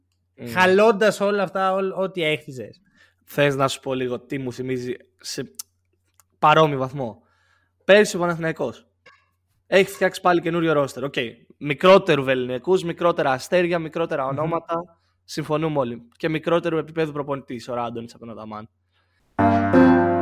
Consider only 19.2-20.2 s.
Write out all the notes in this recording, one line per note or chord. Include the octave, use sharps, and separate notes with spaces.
G2 A#3
F3 C4